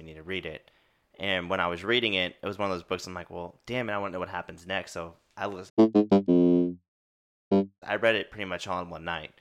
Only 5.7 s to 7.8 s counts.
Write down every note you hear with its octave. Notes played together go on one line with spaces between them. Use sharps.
A2
G#2
G2
F2
G2